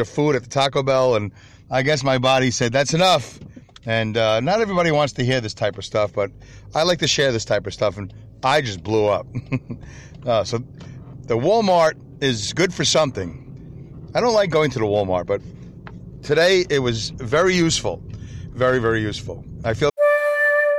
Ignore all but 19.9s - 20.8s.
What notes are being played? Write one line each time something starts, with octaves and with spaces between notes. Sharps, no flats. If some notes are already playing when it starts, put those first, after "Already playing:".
D5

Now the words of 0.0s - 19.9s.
of food at the Taco Bell, and I guess my body said that's enough. And uh, not everybody wants to hear this type of stuff, but I like to share this type of stuff, and I just blew up. uh, so the Walmart is good for something. I don't like going to the Walmart, but today it was very useful. Very, very useful. I feel